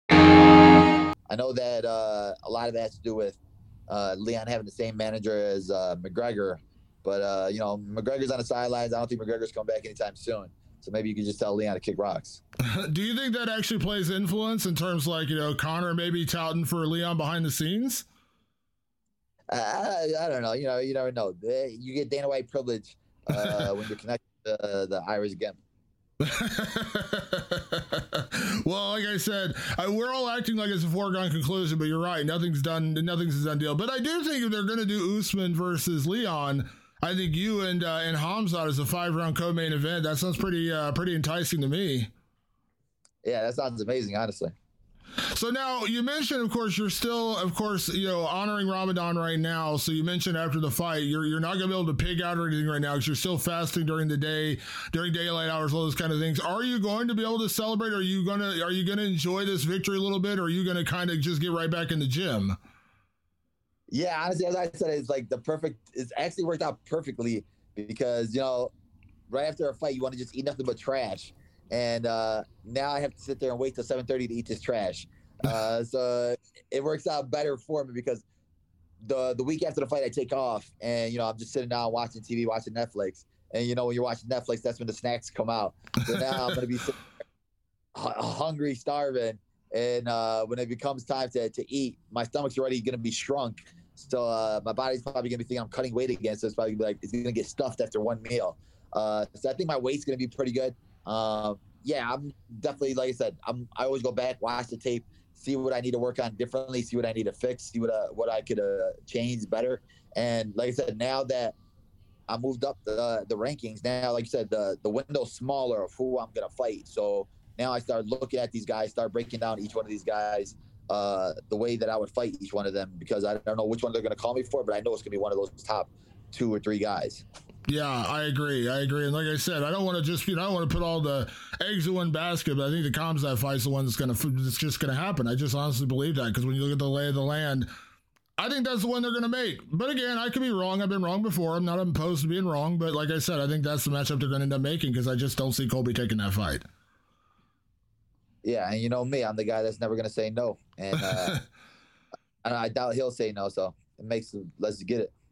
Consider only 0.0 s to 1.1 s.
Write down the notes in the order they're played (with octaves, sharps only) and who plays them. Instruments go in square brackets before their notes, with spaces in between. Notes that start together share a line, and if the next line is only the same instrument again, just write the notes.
[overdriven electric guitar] F2 [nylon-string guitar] D#3 [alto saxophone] D#4 [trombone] G#4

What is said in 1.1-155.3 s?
I know that uh, a lot of that has to do with uh, Leon having the same manager as uh, McGregor, but you know McGregor's on the sidelines. I don't think McGregor's coming back anytime soon. So maybe you could just tell Leon to kick rocks. Do you think that actually plays influence in terms like, you know, Conor maybe touting for Leon behind the scenes? I, I, don't know. You know, you never know. You get Dana White privilege uh, when you're connected to the Irish Gimp. well, like I said, I, we're all acting like it's a foregone conclusion, but you're right. Nothing's done. Nothing's a done deal. But I do think if they're going to do Usman versus Leon, I think you and uh, and Khamzat as a five round co main event. That sounds pretty uh, pretty enticing to me. Yeah, that sounds amazing. Honestly. So now you mentioned, of course, you're still, of course, you know, honoring Ramadan right now. So you mentioned after the fight, you're you're not going to be able to pig out or anything right now because you're still fasting during the day, during daylight hours, all those kind of things. Are you going to be able to celebrate? Are you gonna Are you going to enjoy this victory a little bit, or are you going to kind of just get right back in the gym? Yeah, honestly, as I said, it's like the perfect. It's actually worked out perfectly because you know, right after a fight, you want to just eat nothing but trash and uh, now I have to sit there and wait till 7:30 to eat this trash. Uh, so it works out better for me because the the week after the fight I take off, and you know I'm just sitting down watching TV, watching Netflix, and you know when you're watching Netflix, that's when the snacks come out. So now I'm gonna be hungry, starving, and uh, when it becomes time to to eat, my stomach's already gonna be shrunk. So uh, my body's probably gonna be thinking I'm cutting weight again. So it's probably gonna be like it's gonna get stuffed after one meal. Uh, so I think my weight's gonna be pretty good. Um, yeah, I'm definitely like I said. I'm I always go back, watch the tape, see what I need to work on differently, see what I need to fix, see what uh, what I could uh, change better. And like I said, now that I moved up the the rankings, now like I said, the the window's smaller of who I'm gonna fight. So now I start looking at these guys, start breaking down each one of these guys, uh, the way that I would fight each one of them because I don't know which one they're gonna call me for, but I know it's gonna be one of those top two or three guys. Yeah, I agree. I agree. And like I said, I don't want to just you know I don't want to put all the eggs in one basket, but I think the Khamzat fight's the one that's gonna that's just gonna happen. I just honestly believe that because when you look at the lay of the land, I think that's the one they're gonna make. But again, I could be wrong. I've been wrong before. I'm not opposed to being wrong, but like I said, I think that's the matchup they're gonna end up making because I just don't see Colby taking that fight. Yeah, and you know me, I'm the guy that's never gonna say no, and uh, and I doubt he'll say no. So it makes let's get it.